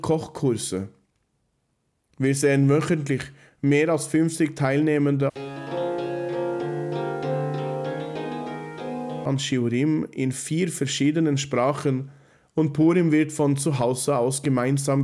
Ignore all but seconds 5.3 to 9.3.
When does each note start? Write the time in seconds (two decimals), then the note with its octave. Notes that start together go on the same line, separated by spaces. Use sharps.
5.36 C#3 G#4
5.56 E4
5.67 F3 A#3
5.77 D4
5.98 C#3 C#4
6.29 F3 A#3
6.60 D3
6.92 G3 A#3
7.22 D3 C4
7.54 G3 A#3
7.84 D#3 C#4
8.00 D4
8.15 G#3 B3 D#4
8.32 E4
8.46 D#3 A#4
8.78 G#3 B3 C5
9.09 D#3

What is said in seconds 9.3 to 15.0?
an Shiurim in vier verschiedenen Sprachen und Purim wird von zu Hause aus gemeinsam